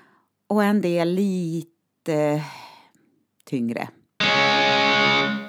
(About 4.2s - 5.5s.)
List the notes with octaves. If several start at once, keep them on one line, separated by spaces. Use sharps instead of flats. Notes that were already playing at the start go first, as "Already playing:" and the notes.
G#3 C#4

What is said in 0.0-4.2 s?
Och en del lite tyngre.